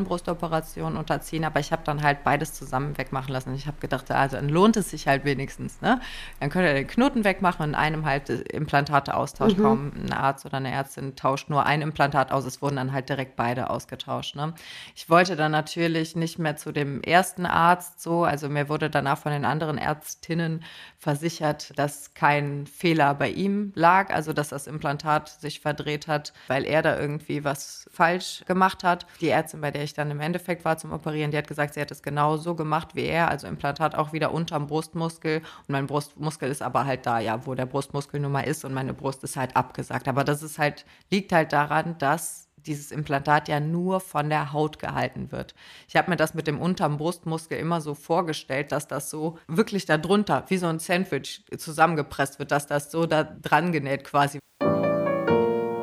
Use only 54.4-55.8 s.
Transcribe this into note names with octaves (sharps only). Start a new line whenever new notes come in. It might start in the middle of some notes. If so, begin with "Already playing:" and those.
A2 E3 G3 C#4 D5
D5
C#5
A#2 F3 A3 A#4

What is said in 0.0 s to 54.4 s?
Brustoperation unterziehen, aber ich habe dann halt beides zusammen wegmachen lassen. Ich habe gedacht, also dann lohnt es sich halt wenigstens, ne? Dann könnt ihr den Knoten wegmachen und einem halt Implantate austauschen. Mhm. Kaum ein Arzt oder eine Ärztin tauscht nur ein Implantat aus. Es wurden dann halt direkt beide ausgetauscht, ne? Ich wollte dann natürlich nicht mehr zu dem ersten Arzt so, also mir wurde danach von den anderen Ärztinnen versichert, dass kein Fehler bei ihm lag, also dass das Implantat sich verdreht hat, weil er da irgendwie was falsch gemacht hat. Die Ärztin, bei der ich dann im Endeffekt war zum Operieren, die hat gesagt, sie hat es genau so gemacht wie er, also Implantat auch wieder unterm Brustmuskel und mein Brustmuskel ist aber halt da, ja, wo der Brustmuskel nun mal ist und meine Brust ist halt abgesagt. Aber das ist halt, liegt halt daran, dass dieses Implantat ja nur von der Haut gehalten wird. Ich habe mir das mit dem unteren Brustmuskel immer so vorgestellt, dass das so wirklich da drunter, wie so ein Sandwich zusammengepresst wird, dass das so da dran genäht quasi